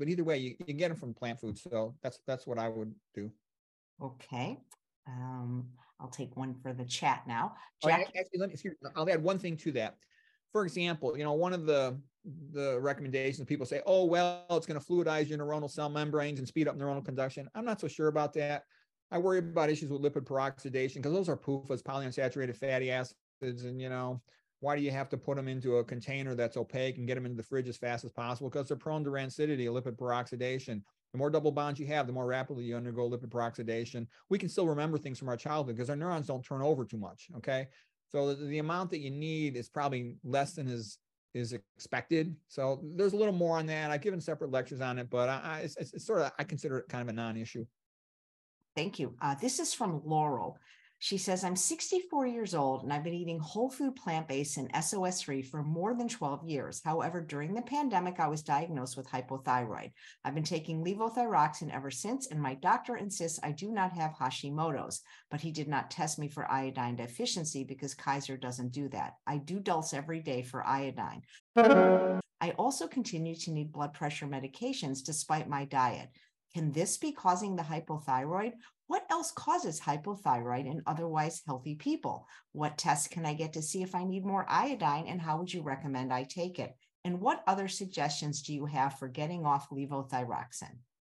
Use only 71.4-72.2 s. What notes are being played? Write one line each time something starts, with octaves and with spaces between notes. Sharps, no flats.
A#3
A3
C#4
F#3